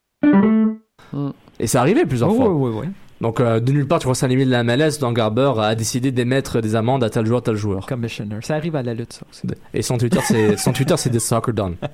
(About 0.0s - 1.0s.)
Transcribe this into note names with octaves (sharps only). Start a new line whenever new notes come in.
D4
G3
A3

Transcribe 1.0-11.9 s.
Hmm. Et c'est arrivé plusieurs Oh, fois. oui, oui, oui. Donc, euh, de nulle part, tu vois ça limite de la MLS, Dan Garber a décidé d'émettre des amendes à tel joueur, tel joueur. Commissioner. Ça arrive à la lutte, ça aussi. Et son Twitter, c'est son Twitter, c'est des soccer done.